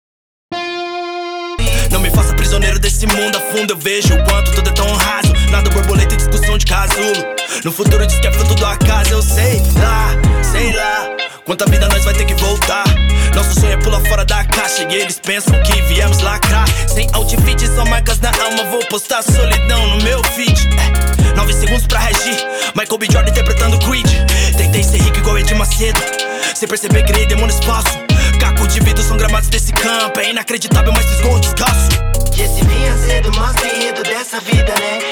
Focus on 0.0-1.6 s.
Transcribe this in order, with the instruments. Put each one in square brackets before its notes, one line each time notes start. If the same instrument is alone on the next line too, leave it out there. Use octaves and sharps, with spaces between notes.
[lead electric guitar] F4